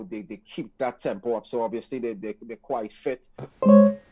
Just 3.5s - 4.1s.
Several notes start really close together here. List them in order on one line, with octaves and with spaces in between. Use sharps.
C5 G#3 C#5